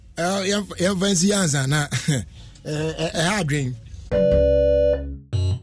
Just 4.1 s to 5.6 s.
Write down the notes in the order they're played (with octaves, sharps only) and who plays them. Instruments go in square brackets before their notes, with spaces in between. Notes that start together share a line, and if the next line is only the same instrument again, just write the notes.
[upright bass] C#3 F#3 [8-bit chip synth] B4 D5
[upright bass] C#2
[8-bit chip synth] F#2 B2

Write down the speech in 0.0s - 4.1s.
yɛmfa nsi yɛ ansa na. Ɛha adwen